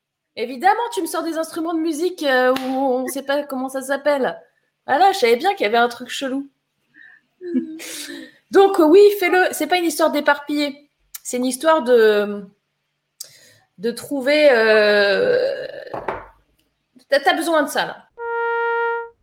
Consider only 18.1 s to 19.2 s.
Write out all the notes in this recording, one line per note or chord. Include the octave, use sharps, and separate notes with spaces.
A#4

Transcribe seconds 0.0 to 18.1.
Évidemment, tu me sors des instruments de musique euh, où on ne sait pas comment ça s'appelle. Voilà, je savais bien qu'il y avait un truc chelou. Donc oui, fais-le. C'est pas une histoire d'éparpiller. C'est une histoire de de trouver. Euh, T'as as besoin de ça, là.